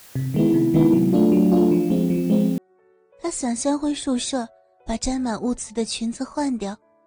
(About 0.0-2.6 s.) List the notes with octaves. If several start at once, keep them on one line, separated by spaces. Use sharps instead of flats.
C3
D#3 G#3 B3 E4
C3
D#3 G#3 B3 E4
F#3
A3 D4 F4
F#3
A3 D4 F4
F3
G#3 C4
F3
G#3 C4